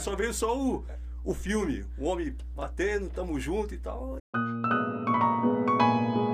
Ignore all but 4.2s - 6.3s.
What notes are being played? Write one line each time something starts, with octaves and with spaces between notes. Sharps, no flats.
A#2 D#6 F#6
E6
G#3 B3 D#6 F#6
A#2 C#6
B5
A#5 C#6
G#3 B3
C#6
A#2 G#5 B5
G#3